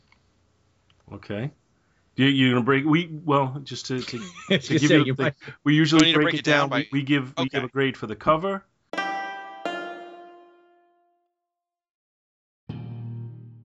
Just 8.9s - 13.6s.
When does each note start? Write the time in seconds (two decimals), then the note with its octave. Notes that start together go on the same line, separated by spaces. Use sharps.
8.93 E4 G4
9.65 F4
12.69 A#2 D#3 G3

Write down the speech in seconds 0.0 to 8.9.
Okay. You, you're gonna break. We well, just to, to, to give you, you the, might- we usually break, break it it down down. by- we, we give we give a grade for the cover,